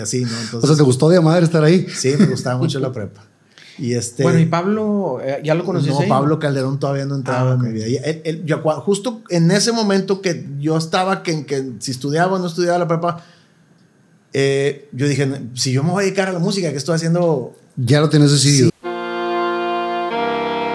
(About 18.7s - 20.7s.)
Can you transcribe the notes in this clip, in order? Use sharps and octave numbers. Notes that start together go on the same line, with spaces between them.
F3 A#3 F4
G2 E3 A#3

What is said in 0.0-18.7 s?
así, ¿no? Entonces, O sea, ¿te gustó de madre estar ahí? Sí, me gustaba mucho la prepa. Y este. Bueno, y Pablo, eh, ¿ya lo conociste? No, Pablo Calderón todavía no entraba Ah, en ok. mi vida. Y él- él- yo justo en ese momento que yo estaba, que, que si estudiaba o no estudiaba la prepa, eh, yo dije, si yo me voy a dedicar a la música, que estoy haciendo? Ya lo tienes decidido.